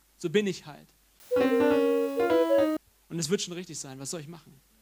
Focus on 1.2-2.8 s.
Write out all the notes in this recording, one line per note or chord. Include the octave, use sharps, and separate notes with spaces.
B4
C#4
C4
A#4
D4
C#4
F4 A#4
E4 B4
C#5
D#4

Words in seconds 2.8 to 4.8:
Und es wird schon richtig sein, was soll ich machen?